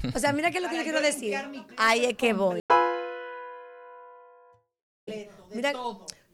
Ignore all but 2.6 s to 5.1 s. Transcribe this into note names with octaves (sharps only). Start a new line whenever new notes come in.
F4 B4 G#5 B5 E6